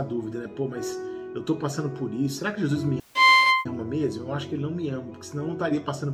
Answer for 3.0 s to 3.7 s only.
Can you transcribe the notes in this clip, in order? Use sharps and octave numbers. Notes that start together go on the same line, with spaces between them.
C6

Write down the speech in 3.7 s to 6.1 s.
ama mesmo? Eu acho que ele não me ama, porque senão eu não estaria passando